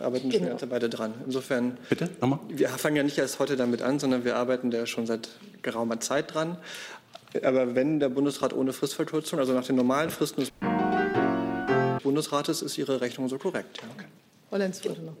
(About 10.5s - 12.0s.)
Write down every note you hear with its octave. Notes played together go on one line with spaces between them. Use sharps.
G#2 D#3 F#3 A#3
F#4
F#4
G4
A#2 F#3 A#3 C#4 E4 F#4
C3 F3 A3 C4 F4 G4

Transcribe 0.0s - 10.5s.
arbeiten schon Genau. ganze beide dran. Insofern. Bitte, nochmal? Wir fangen ja nicht erst heute damit an, sondern wir arbeiten da schon seit geraumer Zeit dran. Aber wenn der Bundesrat ohne Fristverkürzung, also nach den normalen Fristen des